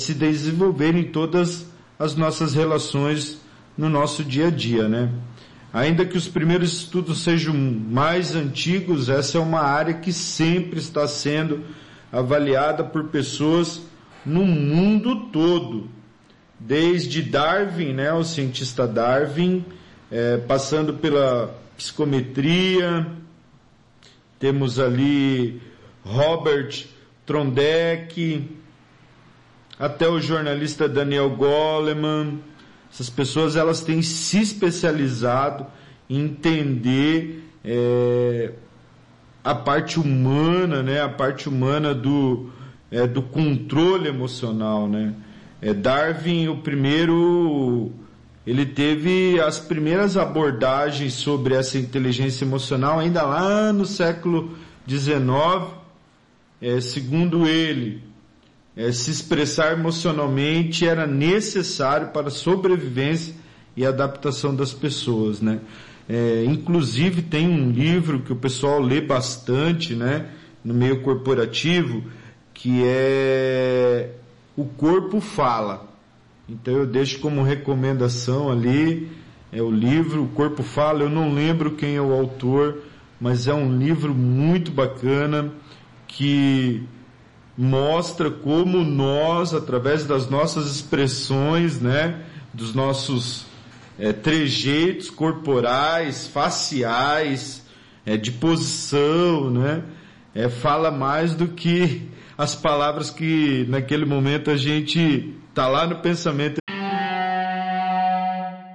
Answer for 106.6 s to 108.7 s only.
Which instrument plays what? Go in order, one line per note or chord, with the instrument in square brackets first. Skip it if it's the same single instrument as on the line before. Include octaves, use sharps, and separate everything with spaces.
[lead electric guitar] G3
[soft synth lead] G5
[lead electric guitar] F#3
[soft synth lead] F#5